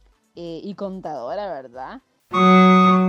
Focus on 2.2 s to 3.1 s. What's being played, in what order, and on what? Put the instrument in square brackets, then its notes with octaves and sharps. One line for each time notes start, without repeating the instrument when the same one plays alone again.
[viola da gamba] F#3 [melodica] C#6 D#6